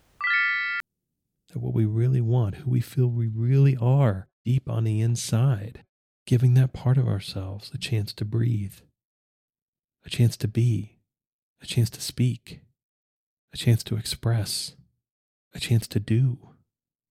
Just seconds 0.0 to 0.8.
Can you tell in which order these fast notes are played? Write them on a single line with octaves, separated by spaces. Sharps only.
D6 B6 F6 A6 C#7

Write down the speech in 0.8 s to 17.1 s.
That what we really want, who we feel we really are deep on the inside, giving that part of ourselves a chance to breathe, a chance to be, a chance to speak, a chance to express, a chance to do.